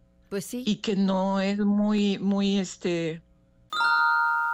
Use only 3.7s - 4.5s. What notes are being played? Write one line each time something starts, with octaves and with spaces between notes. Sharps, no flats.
A#5 D#6 F6 F#6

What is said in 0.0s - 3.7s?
Pues sí. Y que no es muy, muy, este,